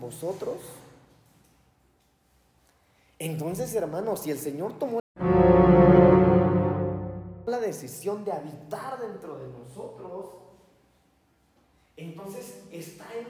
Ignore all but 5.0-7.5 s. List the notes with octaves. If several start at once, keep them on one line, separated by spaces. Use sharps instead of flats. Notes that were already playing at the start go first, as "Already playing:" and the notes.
C2 G2 D3 F3 F#3